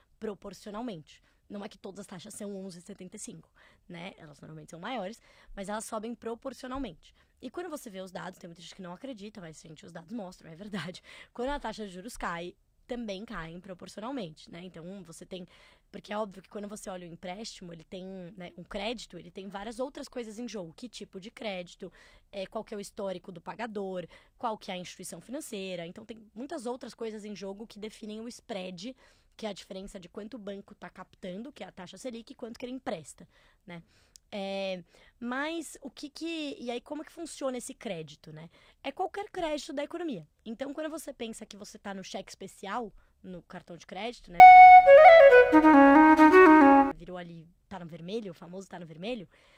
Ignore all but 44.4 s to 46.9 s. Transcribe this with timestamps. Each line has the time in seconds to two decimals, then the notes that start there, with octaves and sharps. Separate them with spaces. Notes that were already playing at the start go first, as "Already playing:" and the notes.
Already playing: F#5
44.86 C#5
44.98 D#5
45.05 F#5
45.08 E5
45.20 C#5
45.31 B4
45.52 D#4
45.63 D#4
45.74 C#4
45.95 D#4
46.17 D#4
46.32 F#4
46.46 D#4
46.61 C#4